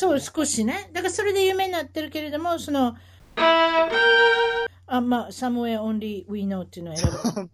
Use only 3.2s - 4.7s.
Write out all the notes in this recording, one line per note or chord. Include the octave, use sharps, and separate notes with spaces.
E4
A#4 G5